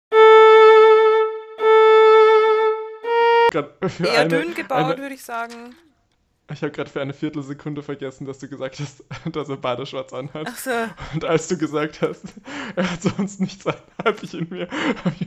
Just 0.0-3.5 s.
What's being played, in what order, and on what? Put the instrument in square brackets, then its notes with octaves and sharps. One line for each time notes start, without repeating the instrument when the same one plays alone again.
[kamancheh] A4
A4
A#4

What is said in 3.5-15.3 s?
gerade Eher eine, dünn gebaut, würde ich sagen. Ich habe gerade für eine Viertelsekunde vergessen, dass du gesagt hast, dass er Badeshorts anhat. Ach so, Und als du gesagt hast, er hat sonst nichts an, habe ich in mir, hab ich